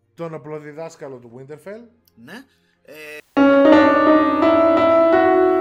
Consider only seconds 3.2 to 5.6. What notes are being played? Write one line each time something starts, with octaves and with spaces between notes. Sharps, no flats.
C#4
D#4
D4
D#4
E4
E4
F#4